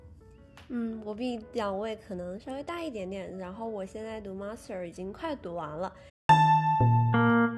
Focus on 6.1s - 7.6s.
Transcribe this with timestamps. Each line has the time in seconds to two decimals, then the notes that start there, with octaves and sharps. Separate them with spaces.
6.29 D#3 A5
6.80 A#2
7.14 A#3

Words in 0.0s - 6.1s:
嗯，我比两位可能稍微大一点点，然后我现在读 master 已经快读完了，